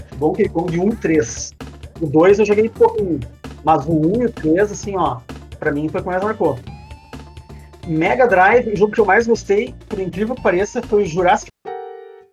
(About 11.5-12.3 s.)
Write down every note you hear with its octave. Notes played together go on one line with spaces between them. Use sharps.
G4 A4 A#4 F#5 G5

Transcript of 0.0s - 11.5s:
Donkey Kong 1 e 3. O 2 eu joguei pouquinho. Mas o 1 e o 3, assim, ó, pra mim foi o que mais marcou. Mega Drive, o jogo que eu mais gostei, por incrível que pareça, foi o Jurassic